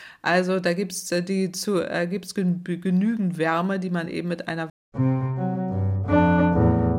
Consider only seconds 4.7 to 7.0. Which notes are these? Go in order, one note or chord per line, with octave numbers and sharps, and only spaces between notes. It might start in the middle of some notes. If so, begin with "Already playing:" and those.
C3 C4
F#3
G2
F2 D4
E2 A2